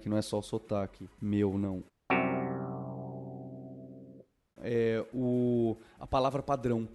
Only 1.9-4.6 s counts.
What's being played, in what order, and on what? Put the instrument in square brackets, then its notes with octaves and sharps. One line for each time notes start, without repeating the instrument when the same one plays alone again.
[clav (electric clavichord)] C2 F#2 C3 F#4 G4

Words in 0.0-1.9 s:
Que não é só o sotaque meu, não.